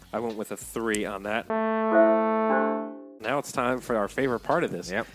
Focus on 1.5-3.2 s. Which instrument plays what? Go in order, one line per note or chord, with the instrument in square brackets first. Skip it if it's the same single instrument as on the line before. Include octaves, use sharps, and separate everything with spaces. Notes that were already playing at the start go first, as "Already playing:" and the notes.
Already playing: [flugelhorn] A3
[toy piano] E4 A4 C5 E5
D4 G4 C5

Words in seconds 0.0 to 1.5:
I went with a three on that.